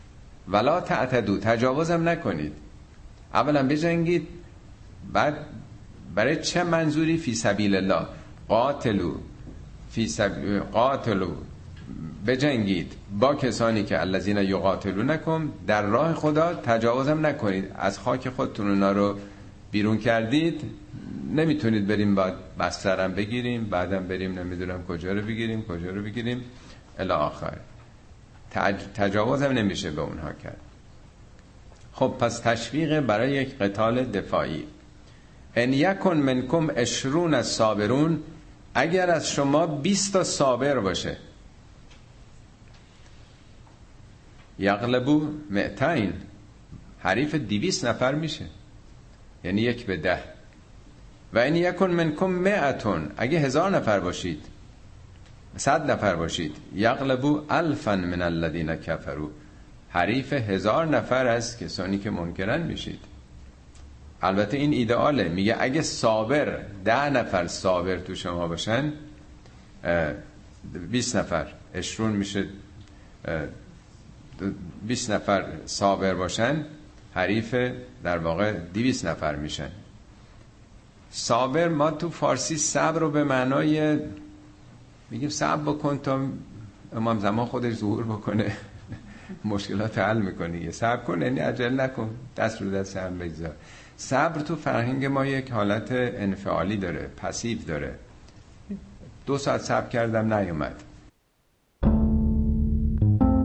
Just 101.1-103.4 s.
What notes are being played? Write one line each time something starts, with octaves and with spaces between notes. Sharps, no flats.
D#1 C#2 A3
G#2
B1 F2 A3 C4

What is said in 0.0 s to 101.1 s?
ولا تعتدو تجاوزم نکنید. اولا بجنگید بعد برای چه منظوری؟ فی سبیل الله. قاتلو فی سب... قاتلو. بجنگید. با کسانی که الذین یقاتلونکم در راه خدا تجاوزم نکنید. از خاک خودتون اونا رو بیرون کردید. نمی‌تونید بریم بعد بسترم بگیریم بعدم بریم نمی‌دونم کجا رو بگیریم کجا رو بگیریم. الی آخر. تج... تجاوز هم نمیشه به اونها کرد. خب پس تشویق برای یک قتال دفاعی. ان یکن منکم اشرون از صابرون اگر از شما 20 تا صابر باشه. یغلبو معتین حریف دیویس نفر میشه. یعنی یک به ده. و این یکن منکم معتون اگه هزار نفر باشید صد نفر باشید یغلبو الفا من الذین کفرو حریف هزار نفر از کسانی که منکرن میشید. البته این ایدئاله. میگه اگه صابر ده نفر صابر تو شما باشن 20 نفر اشرون میشه 20 نفر صابر باشن حریف در واقع 200 نفر میشن. صابر ما تو فارسی صبر رو به معنای میگیم صبر بکن تا امام زمان خودش ظهور بکنه. مشکلات حل می‌کنی صبر کن یعنی عجل نکن. دست رو دست هم بگذار. صبر تو فرهنگ ما یک حالت انفعالی داره پسیو داره. دو ساعت صبر کردم نیومد.